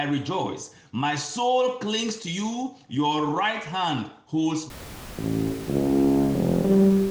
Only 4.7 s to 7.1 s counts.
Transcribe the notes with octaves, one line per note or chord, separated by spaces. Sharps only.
A1
C#2
F1
G3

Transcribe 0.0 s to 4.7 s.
rejoice. My soul clings to you. Your right hand holds